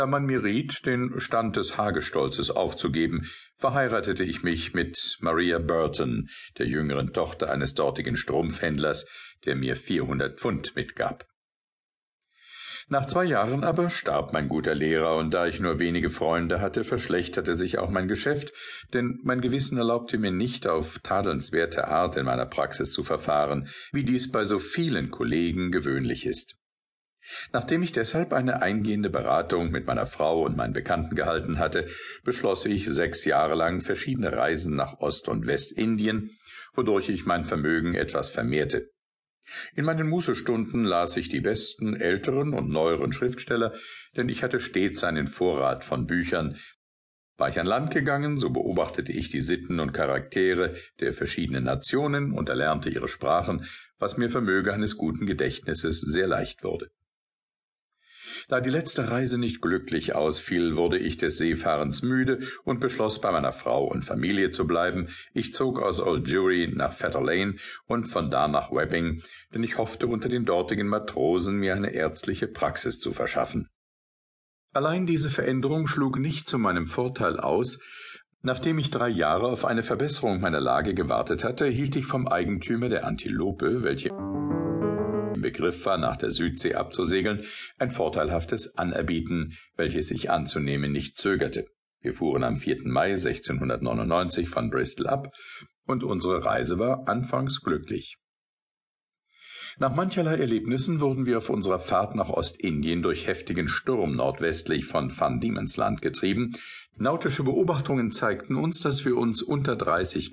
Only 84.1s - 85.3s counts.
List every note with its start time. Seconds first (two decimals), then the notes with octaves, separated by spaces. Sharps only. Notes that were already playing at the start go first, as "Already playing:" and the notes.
Already playing: G3
84.18 G2
84.34 D3
84.50 E3
84.65 A2
84.82 G#3
84.98 A2
85.14 G#3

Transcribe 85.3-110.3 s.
im Begriff war, nach der Südsee abzusegeln, ein vorteilhaftes Anerbieten, welches ich anzunehmen nicht zögerte. Wir fuhren am 4. Mai 1699 von Bristol ab, und unsere Reise war anfangs glücklich. Nach mancherlei Erlebnissen wurden wir auf unserer Fahrt nach Ostindien durch heftigen Sturm nordwestlich von Van Diemen's Land getrieben. Nautische Beobachtungen zeigten uns, dass wir uns unter 30